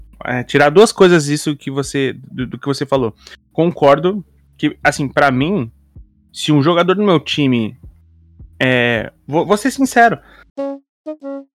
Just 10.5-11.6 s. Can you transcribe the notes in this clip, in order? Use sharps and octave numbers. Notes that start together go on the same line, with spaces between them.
C#4
D#4
C#4